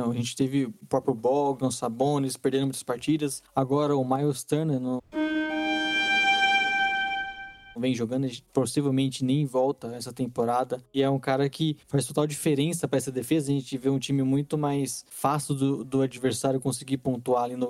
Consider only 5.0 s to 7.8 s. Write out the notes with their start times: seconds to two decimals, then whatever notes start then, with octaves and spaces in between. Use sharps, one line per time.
5.14 D#4
5.55 G5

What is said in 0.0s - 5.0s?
A gente teve o próprio Bogdan, Sabonis perdendo muitas partidas, agora o Miles Turner não